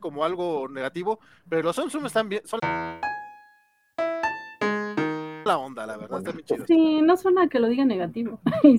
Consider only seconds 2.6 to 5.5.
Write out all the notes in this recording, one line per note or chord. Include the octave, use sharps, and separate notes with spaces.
E2
G#5
E4
A5
G#3
D#3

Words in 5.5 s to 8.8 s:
la onda, la verdad, están bien chidos. Sí, no suena que lo diga negativo. Y